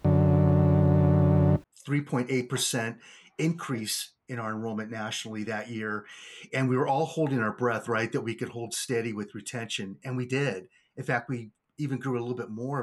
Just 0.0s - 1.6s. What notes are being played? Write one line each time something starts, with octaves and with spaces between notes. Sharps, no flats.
F#2 D3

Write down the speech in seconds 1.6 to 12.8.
3.8% increase in our enrollment nationally that year. And we were all holding our breath, right, that we could hold steady with retention. And we did. In fact, we even grew a little bit more.